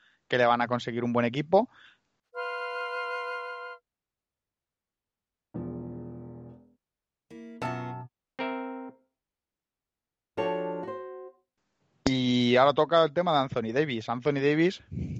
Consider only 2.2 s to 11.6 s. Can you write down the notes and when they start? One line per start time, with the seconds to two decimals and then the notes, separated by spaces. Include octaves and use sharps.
2.35 B4 F5 C6 F6
5.54 E1 E2 F3
7.30 A#3 E4
7.62 F#2 B2 B3 F4 F#4 A5
8.39 C4 A#4 E5
10.37 F3 D4 F#4 G4 A4 C#5
10.83 F#4 C5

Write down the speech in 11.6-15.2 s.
y ahora toca el tema de Anthony Davis. Anthony Davis